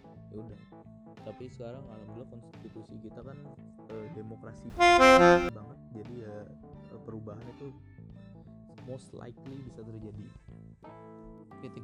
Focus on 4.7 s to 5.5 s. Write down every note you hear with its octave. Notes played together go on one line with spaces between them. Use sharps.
F4
C4
F3